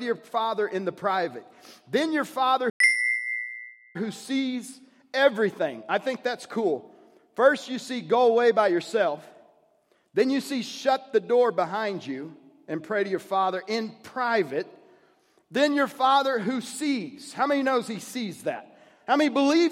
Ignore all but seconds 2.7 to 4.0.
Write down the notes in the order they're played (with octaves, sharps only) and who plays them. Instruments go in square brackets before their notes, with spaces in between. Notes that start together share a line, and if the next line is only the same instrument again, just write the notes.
[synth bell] B6 C7